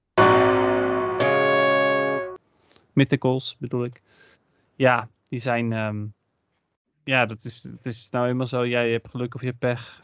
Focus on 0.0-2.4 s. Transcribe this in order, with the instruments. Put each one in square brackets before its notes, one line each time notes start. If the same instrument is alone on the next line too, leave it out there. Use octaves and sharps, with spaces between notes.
[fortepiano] A#1 G#2 [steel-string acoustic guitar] C4 D5 A#5 [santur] F#4
[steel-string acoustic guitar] C#3 G#3 [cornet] C#5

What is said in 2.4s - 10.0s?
mythicals bedoel ik. Ja, die zijn, ehm, ja, dat is, het is nou eenmaal zo, jij hebt geluk of je hebt pech,